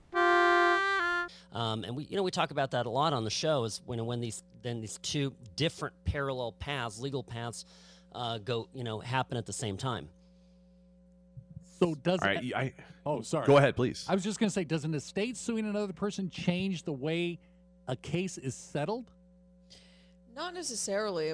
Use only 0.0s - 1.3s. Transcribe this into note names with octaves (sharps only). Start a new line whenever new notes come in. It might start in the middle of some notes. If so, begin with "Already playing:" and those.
F4 G4
F4